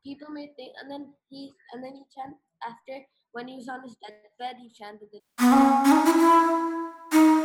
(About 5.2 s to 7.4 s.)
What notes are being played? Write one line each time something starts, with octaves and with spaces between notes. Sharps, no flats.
B3
C#4
C#4
D#4
E4
E4
D#4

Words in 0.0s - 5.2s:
people may think, and then he, and then he chant after when he was on his deathbed, he chanted the